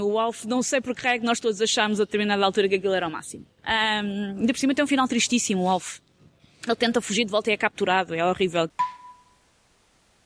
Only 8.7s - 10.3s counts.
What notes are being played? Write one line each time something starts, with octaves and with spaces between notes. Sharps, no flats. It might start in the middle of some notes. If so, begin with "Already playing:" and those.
B5